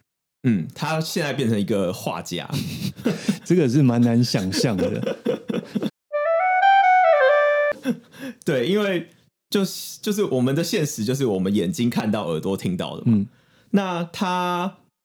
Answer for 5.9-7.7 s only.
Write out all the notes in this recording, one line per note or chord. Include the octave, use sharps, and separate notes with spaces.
D5
E5
F#5
G5
F#5
E5
D5
C5
D5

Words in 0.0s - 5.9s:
嗯，他现在变成一个画家，这个是蛮难想象的。